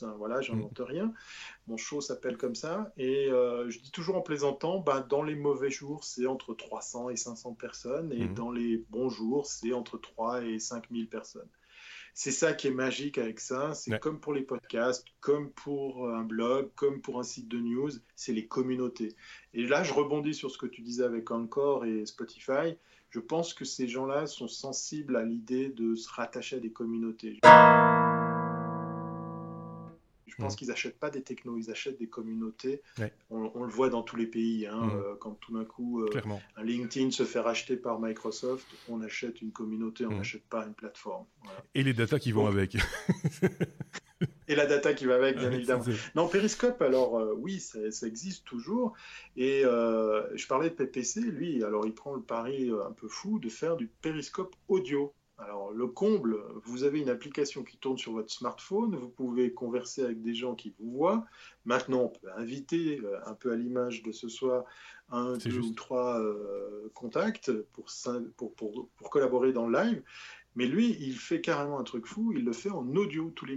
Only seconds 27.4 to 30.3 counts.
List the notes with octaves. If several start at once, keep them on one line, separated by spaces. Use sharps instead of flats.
A2 E3 F#3 A#3 B4 D#5